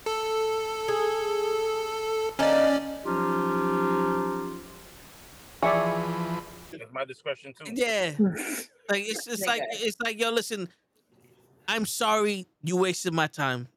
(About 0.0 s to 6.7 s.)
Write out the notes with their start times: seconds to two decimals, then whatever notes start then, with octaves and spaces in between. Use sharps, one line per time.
0.06 A4
0.88 G#4
2.39 D#3 A#3 C#4 D4 D5
3.06 F3 F#3 C#4 D#4 F4 G4
5.63 E3 F3 G#4 B4 D5 E5 C#6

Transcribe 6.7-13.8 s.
back. It's my discretion too. Yeah. Like it's just like Nigga. it's like yo, listen. I'm sorry you wasted my time.